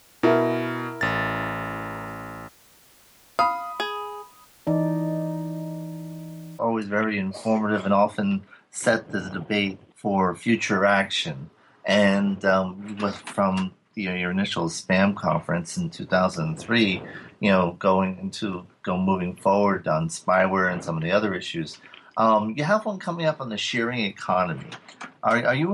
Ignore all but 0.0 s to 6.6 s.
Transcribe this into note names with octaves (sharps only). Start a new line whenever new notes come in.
B2 E4 A#4 E5
A1 A6
F5 B5 D#6
G#4
E3 D#4 D5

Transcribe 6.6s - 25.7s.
always very informative and often set the debate for future action. and um, from you know, your initial spam conference in 2003, you know, going into go moving forward on spyware and some of the other issues. Um, you have one coming up on the sharing economy. Are, are you